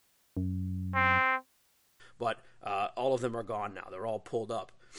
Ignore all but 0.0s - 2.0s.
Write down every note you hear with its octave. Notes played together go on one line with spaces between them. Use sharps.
F#2
C4